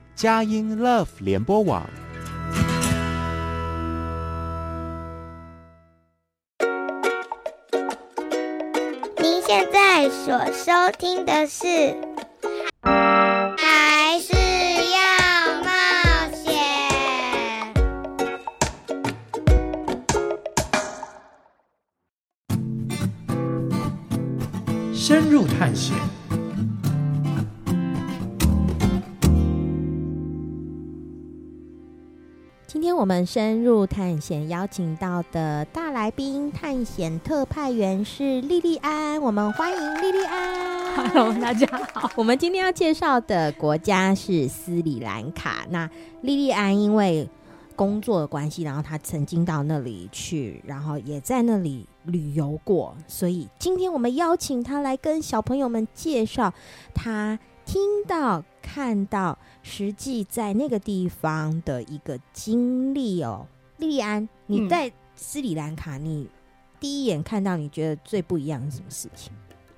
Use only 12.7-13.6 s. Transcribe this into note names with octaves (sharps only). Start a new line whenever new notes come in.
G3 A#3 C#4 E6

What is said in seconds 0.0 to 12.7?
佳音 Love 联播网。您现在所收听的是。